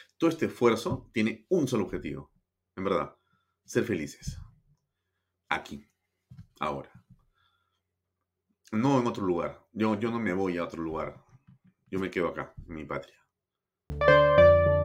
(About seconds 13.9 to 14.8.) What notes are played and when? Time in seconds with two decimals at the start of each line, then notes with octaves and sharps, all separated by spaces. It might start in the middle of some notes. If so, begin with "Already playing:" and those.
Already playing: D2 D3
14.01 D5
14.08 D3 C5
14.37 F2 D5
14.66 D3